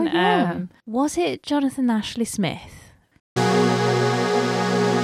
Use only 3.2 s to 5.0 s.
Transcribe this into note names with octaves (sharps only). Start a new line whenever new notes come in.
B2 F#3 A#3 F#4 G#4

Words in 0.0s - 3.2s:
Well, yeah. um, was it Jonathan Ashley Smith